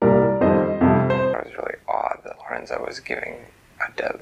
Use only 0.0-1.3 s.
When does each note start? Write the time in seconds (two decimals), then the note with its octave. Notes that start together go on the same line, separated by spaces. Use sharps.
0.02 C2 A#2 G3 A#4 D5
0.41 F2 D#3 G3 C5 D#5
0.81 F2 C3 G3
1.10 C5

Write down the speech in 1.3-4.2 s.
it was really odd that Lorenzo was giving a dead